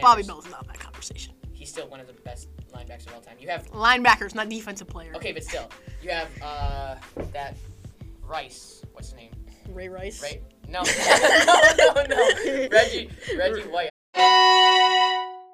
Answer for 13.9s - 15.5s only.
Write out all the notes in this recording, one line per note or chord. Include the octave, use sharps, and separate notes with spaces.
F#4 B5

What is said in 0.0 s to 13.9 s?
Bobby Bell's not in that conversation. He's still one of the best linebackers of all time. You have Linebackers, not defensive players. okay, but still, you have uh that Rice. What's his name? Ray Rice. Right? No, no, no, no. Reggie, Reggie White.